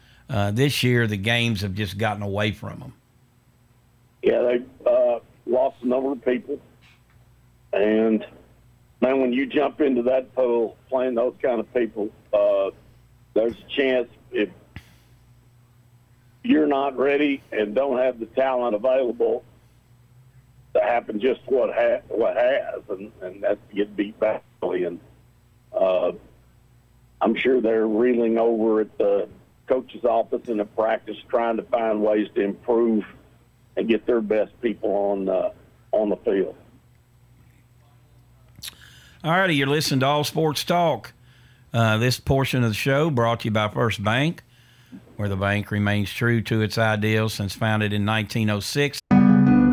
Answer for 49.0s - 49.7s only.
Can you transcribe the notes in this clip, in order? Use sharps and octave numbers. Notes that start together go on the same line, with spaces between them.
C#3 G3 B3
C#3
D2 B3 D4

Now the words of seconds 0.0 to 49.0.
Uh, this year, the games have just gotten away from them. Yeah, they uh, lost a number of people, and man, when you jump into that pool playing those kind of people, uh, there's a chance if you're not ready and don't have the talent available to happen just what ha- what has, and, and that's get beat badly. And uh, I'm sure they're reeling over at the coach's office in the practice, trying to find ways to improve and get their best people on uh, on the field. All righty, you're listening to All Sports Talk. Uh, this portion of the show brought to you by First Bank, where the bank remains true to its ideals since founded in 1906.